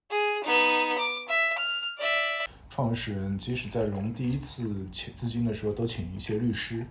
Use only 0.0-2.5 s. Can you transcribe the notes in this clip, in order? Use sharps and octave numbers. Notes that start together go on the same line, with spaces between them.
G#4
B3 D#4
D6
E5
F6
D5 E5